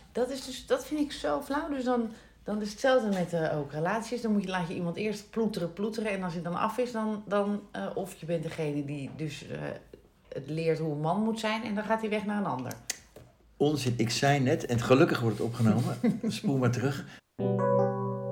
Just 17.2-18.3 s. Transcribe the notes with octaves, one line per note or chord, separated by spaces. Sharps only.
B2 G3 B3
B4 C#5
G4